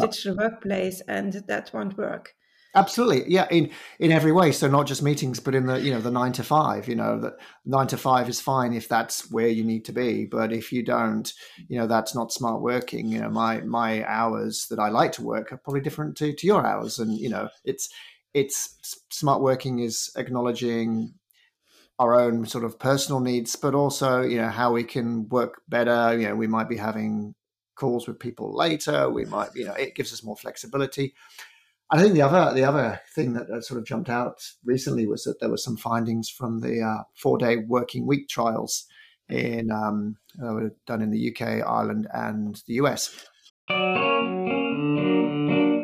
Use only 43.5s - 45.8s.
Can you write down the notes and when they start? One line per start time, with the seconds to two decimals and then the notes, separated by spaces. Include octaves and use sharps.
43.70 F#3 D5
43.95 A#3 C#4 C#5
44.21 F#3
44.47 A#3 C#4
44.72 D3
44.97 F#3 A#3 D4
45.23 D3
45.49 F#3 A#3 D4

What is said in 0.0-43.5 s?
digital workplace, and that won't work. Absolutely, yeah, in in every way. So not just meetings, but in the you know the nine to five. You know that nine to five is fine if that's where you need to be, but if you don't, you know that's not smart working. You know my my hours that I like to work are probably different to to your hours, and you know it's it's smart working is acknowledging our own sort of personal needs, but also you know how we can work better. You know, we might be having calls with people later. We might, you know, it gives us more flexibility. I think the other the other thing that sort of jumped out recently was that there were some findings from the uh, four day working week trials in um, uh, done in the UK, Ireland, and the US,